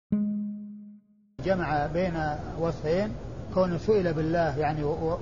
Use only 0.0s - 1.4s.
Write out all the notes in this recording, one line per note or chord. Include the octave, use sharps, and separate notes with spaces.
G#3